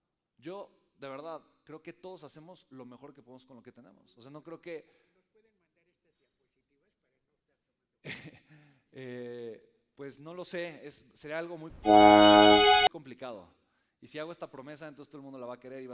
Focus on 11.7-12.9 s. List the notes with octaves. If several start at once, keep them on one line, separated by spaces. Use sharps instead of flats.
G#2 G#4 F#5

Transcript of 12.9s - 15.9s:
complicado. Y si hago esta promesa, entonces todo el mundo la va a querer y va